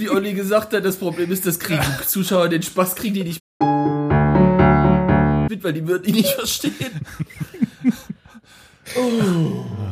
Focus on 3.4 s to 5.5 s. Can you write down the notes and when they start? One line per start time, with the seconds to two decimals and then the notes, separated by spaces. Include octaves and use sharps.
3.61 D3 G#5
3.85 D3
4.10 D2
4.35 F#3
4.59 D2
4.84 F#3
5.08 D2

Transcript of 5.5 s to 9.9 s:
mit, weil die würden ihn nicht verstehen. Oh,